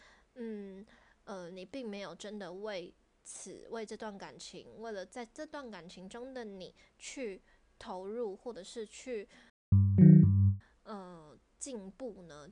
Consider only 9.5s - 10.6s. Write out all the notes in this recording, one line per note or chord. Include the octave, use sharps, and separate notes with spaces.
G2
D#3 F#3
G2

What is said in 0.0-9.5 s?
嗯呃，你并没有真的为此为这段感情，为了在这段感情中的你去投入，或者是去